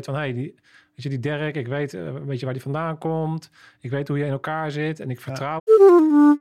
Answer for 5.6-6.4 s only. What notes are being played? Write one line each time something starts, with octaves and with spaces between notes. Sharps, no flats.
A4
G4
F4
D#4
D4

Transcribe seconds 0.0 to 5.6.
van, hé, hey, die, weet je, die Dirk, ik weet, eh, weet je waar die vandaan komt, ik weet hoe je in elkaar zit en ik vertrouw